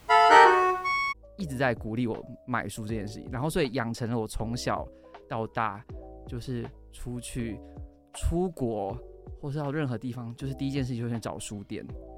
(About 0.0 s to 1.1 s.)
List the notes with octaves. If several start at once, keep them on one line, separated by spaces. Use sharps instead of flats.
A4 F5 B5
D#4 G4 A4 A#4 F#6 G6
F#4
C#6